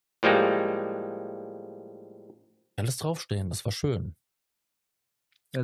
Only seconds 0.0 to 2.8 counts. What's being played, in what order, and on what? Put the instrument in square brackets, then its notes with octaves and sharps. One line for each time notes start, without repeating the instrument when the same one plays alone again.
[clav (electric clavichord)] A2 F3 G3 G#3 A#3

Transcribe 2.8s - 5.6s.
alles draufstehen. Das war schön. Ja,